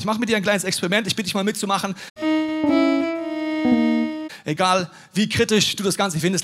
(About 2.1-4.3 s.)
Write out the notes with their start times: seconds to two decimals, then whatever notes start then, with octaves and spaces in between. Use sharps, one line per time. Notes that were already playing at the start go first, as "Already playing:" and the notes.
2.19 D#4
2.64 D4
2.69 C#4 E4
3.20 D#4
3.65 B3
3.72 A#3